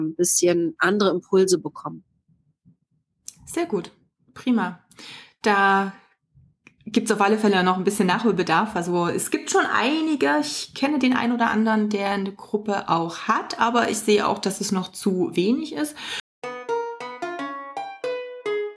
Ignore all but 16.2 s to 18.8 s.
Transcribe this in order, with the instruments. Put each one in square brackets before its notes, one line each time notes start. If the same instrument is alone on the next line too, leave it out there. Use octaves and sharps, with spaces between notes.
[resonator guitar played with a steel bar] B3
A#4
B3
F4
C#4
G5
B4
G#4